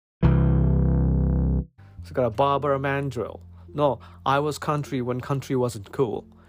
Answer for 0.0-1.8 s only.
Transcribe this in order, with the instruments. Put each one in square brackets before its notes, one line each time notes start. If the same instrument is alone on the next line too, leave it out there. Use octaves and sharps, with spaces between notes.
[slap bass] C2 E3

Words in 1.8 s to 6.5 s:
それから、バーバラ・マンドレル の I was country when country wasn't cool。